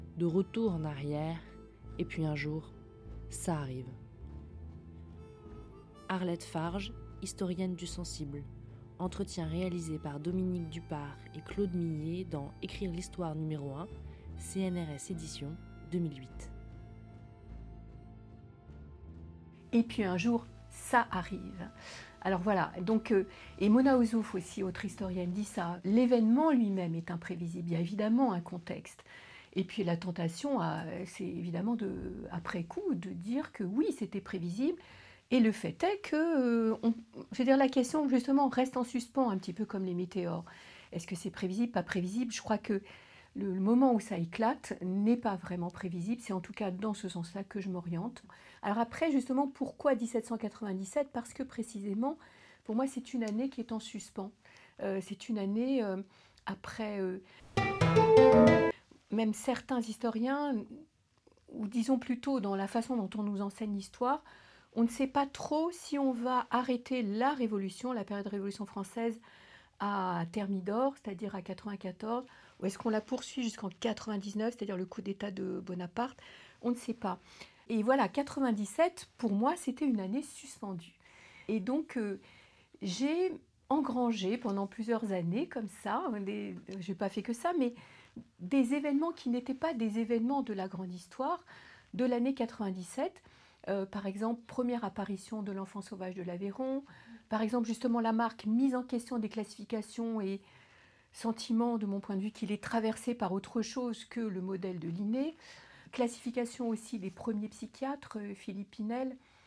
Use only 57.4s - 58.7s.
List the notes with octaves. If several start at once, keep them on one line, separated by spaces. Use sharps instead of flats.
G4
E3
A4
C4
D#2
E4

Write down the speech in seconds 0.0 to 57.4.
de retour en arrière, et puis un jour, ça arrive. Arlette Farge, historienne du sensible, entretien réalisé par Dominique Dupart et Claude Millet dans Écrire l'histoire numéro 1, CNRS édition 2008. Et puis un jour, ça arrive. Alors voilà, donc, euh, et Mona Ouzouf aussi, autre historienne, dit ça, l'événement lui-même est imprévisible, il y a évidemment un contexte. Et puis la tentation, c'est évidemment de, après coup de dire que oui, c'était prévisible. Et le fait est que, euh, la question justement reste en suspens, un petit peu comme les météores. Est-ce que c'est prévisible, pas prévisible? Je crois que le, moment où ça éclate n'est pas vraiment prévisible. C'est en tout cas dans ce sens-là que je m'oriente. Alors après, justement, pourquoi 1797 Parce que précisément, pour moi, c'est une année qui est en suspens. Euh, c'est une année euh, après